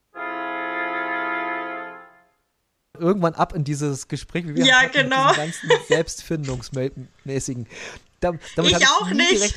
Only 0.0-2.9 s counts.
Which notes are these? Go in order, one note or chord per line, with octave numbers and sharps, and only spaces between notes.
C3 F3 E4 F4 G#4 A4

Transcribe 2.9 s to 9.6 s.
irgendwann ab in dieses Gespräch, wie wir ja, genau. ganzen Selbstfindungsmäßigen. Da, damit ich auch ich nicht. Gerecht,